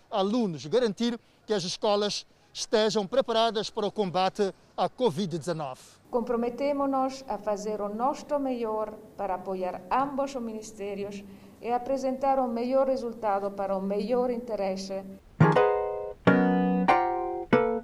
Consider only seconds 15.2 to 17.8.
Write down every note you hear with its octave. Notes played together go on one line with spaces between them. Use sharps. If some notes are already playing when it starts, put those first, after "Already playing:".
D#3 F3 A#3 G4 G#4
G#4 B4 C5 D#5 F#5 A#5
F#3 B3 C#4 A#4 D#5
F4 G4 C5 F#5 G5 A#5
A#3 A4 B4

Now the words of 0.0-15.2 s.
alunos, garantir que as escolas estejam preparadas para o combate à Covid-19. Comprometemos-nos a fazer o nosso melhor para apoiar ambos os ministérios e apresentar o melhor resultado para o melhor interesse